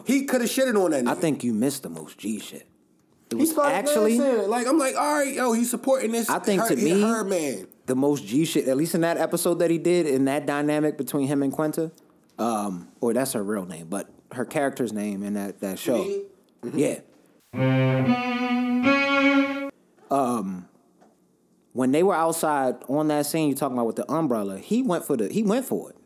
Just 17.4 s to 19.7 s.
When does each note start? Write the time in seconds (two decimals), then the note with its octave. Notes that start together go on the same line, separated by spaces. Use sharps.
17.55 C3
18.05 B3
18.84 C#4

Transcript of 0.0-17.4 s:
he could have shitted on that. Nigga. I think you missed the most G shit. It was actually dancing. like I'm like, all right, yo, he's supporting this. I think her, to me- her man. the most G shit. At least in that episode that he did in that dynamic between him and Quinta, um, or that's her real name, but her character's name in that that show. Me? Yeah.